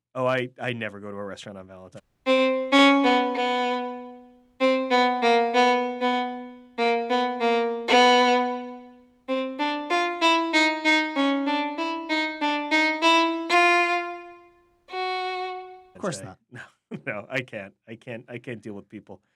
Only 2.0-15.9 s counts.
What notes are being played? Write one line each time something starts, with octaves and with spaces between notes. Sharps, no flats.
C4
C#4
B3
B3
C4
B3
A#3
B3
B3
A#3
B3
A#3
B3
C4
D4
F4
E4
D#4
D#4
C#4
D4
E4
D#4
D4
D#4
E4
F4
F#4